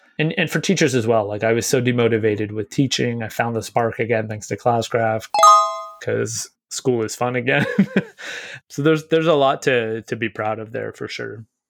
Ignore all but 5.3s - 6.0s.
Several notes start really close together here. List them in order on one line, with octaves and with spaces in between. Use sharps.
G#5 E5 D#6 C6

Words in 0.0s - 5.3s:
And and for teachers as well. Like I was so demotivated with teaching, I found the spark again thanks to Classcraft